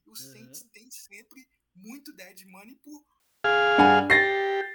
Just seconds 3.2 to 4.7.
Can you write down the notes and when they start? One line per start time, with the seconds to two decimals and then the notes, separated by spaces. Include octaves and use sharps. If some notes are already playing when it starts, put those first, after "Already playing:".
3.44 G#4 F5
3.78 G2 F#5 G#5
4.10 G4 A6 A#6 C7